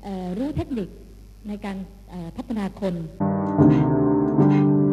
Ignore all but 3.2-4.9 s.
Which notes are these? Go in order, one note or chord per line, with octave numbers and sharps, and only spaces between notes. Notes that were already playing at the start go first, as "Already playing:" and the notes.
Already playing: G2 D#3 G3 D4
D2 C3 D#3
D3 G3 D4 G4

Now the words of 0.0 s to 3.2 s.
รู้เทคนิคในการพัฒนาคน